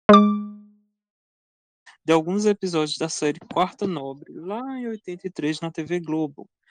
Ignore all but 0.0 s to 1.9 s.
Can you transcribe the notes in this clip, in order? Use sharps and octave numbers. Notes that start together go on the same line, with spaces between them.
G#3 D6